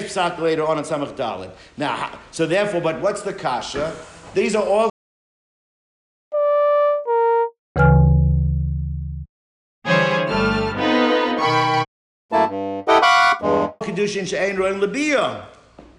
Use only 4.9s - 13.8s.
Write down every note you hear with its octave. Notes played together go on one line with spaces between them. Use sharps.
D5
A#4
D2 C#3 E3 B4 G#5 F6
D3 E3 G3 G#4 C5 C#5
G1 G3 A3 A5 F6
B3 C4 D#4 F4 A4 B4
B2 D#3 G5 B5 C#6
F#2 A3 A#3 E4 A5
G2
E4 G4 A4 D#5 F#5 G5
F5 F#5 B5 C#6 D6 F#6
E2 G2 G#3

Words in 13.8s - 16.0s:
Kedushin She'ein Roin Labiyah.